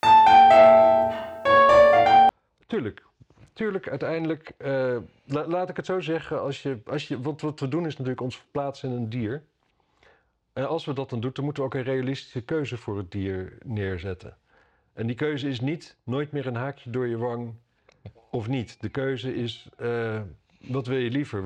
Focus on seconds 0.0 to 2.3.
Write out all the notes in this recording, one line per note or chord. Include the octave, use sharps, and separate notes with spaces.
A5
G5
E5
C#5
D5
F5
G5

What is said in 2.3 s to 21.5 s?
tuurlijk. Tuurlijk, uiteindelijk, eh, la- laat ik het zo zeggen, als je, als je, wat we doen is natuurlijk ons verplaatsen in een dier. En als we dat dan doen, dan moeten we ook een realistische keuze voor het dier neerzetten. En die keuze is niet nooit meer een haakje door je wang of niet. De keuze is, eh, wat wil je liever?